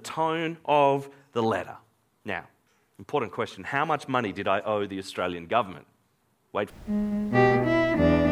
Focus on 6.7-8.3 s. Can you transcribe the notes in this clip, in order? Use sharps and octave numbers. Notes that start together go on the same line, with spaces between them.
G#3
B2 G4
E4
E2 D4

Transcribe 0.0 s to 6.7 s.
tone of the letter. Now, Important question. How much money did I owe the Australian government? Wait